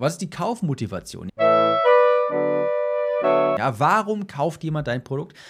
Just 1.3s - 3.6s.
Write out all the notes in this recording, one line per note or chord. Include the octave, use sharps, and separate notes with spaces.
A2 E3 A3 C#5 E5
B4 D5
D3 F#3 B3 D4 B4 D5
D3 F#3 B3 D4 C#5 E5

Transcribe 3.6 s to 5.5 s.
Ja, warum kauft jemand dein Produkt?